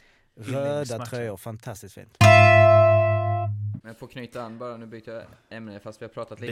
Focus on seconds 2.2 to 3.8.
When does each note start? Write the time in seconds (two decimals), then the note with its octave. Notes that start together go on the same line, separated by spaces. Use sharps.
2.21 G#2 F4 E5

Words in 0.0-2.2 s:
Röda tröjor, fantastiskt fint.